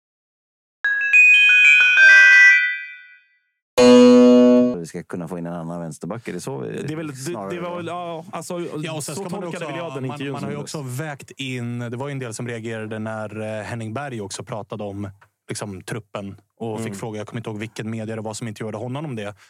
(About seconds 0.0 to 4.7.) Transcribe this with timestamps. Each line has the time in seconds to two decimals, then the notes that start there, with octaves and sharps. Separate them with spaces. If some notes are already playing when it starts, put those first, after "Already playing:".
0.84 G#6
1.01 E7
1.13 D#7
1.34 G7
1.49 F#6
1.65 D7
1.80 F#6
1.97 G6
2.09 B6
2.33 B6
3.78 B2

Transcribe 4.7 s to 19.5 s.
att vi ska kunna få in en annan vänsterback? Är det så? Vi, Det, är väl, det, snarare det var väl, ja, alltså, Ja, och sen så ska man, tolkade också, väl jag den man, intervjun. man har ju också vägt in... Det var ju en del som reagerade när eh, Henning Berg också pratade om liksom, truppen och Mm. fick fråga, jag kommer inte ihåg vilken media det var som intervjuade honom om det.